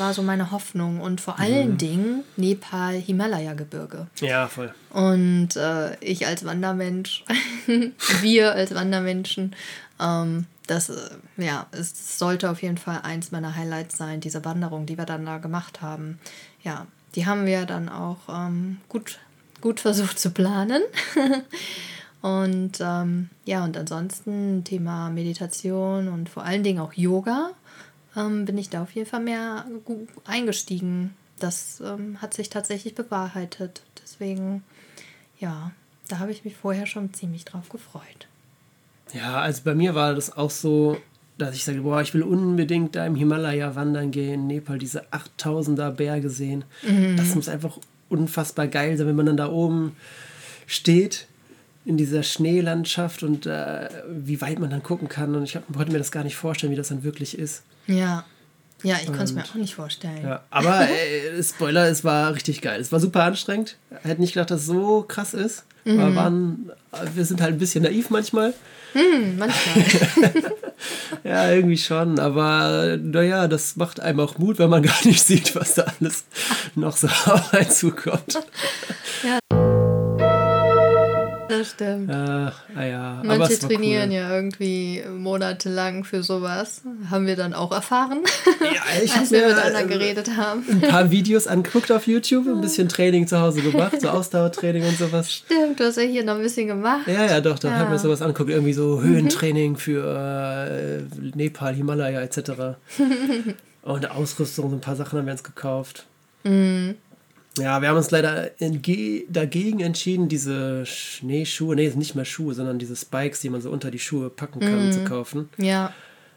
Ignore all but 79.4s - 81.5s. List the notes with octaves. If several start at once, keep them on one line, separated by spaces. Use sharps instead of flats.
A1
A#4 E5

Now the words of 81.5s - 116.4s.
das stimmt. Äh, ah ja, Manche trainieren cool. ja irgendwie monatelang für sowas. Haben wir dann auch erfahren, ja, ich als wir miteinander äh, geredet haben. Ein paar Videos angeguckt auf YouTube, ein bisschen Training zu Hause gemacht, so Ausdauertraining und sowas. Stimmt, du hast ja hier noch ein bisschen gemacht. Ja, ja, doch, da ja. haben wir sowas angeguckt. Irgendwie so mhm. Höhentraining für äh, Nepal, Himalaya etc. und Ausrüstung, so ein paar Sachen haben wir uns gekauft. Mhm. Ja, wir haben uns leider dagegen entschieden, diese Schneeschuhe, nee, nicht mehr Schuhe, sondern diese Spikes, die man so unter die Schuhe packen kann, mm. zu kaufen. Ja.